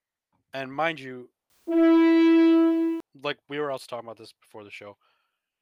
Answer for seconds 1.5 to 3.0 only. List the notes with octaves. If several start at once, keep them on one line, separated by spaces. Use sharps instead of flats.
E4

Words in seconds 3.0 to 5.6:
like we were also talking about this before the show,